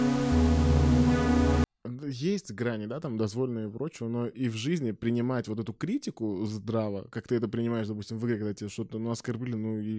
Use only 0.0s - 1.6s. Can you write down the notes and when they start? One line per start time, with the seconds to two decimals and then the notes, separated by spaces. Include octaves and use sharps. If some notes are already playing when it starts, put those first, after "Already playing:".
Already playing: C#3 B3
0.31 D#2
0.70 D#2
1.08 B3
1.46 C#3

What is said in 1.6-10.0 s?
есть грани, да, там дозволенные и прочего, но и в жизни принимать вот эту критику здраво, как ты это принимаешь, допустим, в игре, когда тебе что-то, ну, оскорбили, ну, и,